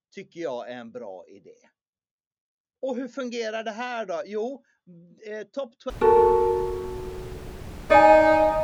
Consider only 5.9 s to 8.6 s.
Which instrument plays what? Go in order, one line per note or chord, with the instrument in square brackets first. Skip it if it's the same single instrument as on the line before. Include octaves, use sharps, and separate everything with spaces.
[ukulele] F#4 A4 A#4
[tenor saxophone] D#4 [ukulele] D5 G#5